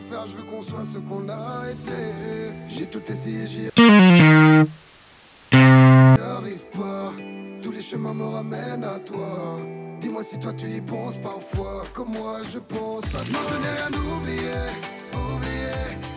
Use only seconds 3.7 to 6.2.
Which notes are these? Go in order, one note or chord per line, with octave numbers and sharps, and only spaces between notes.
A#3
G#3
F#3
F3
D#3
C3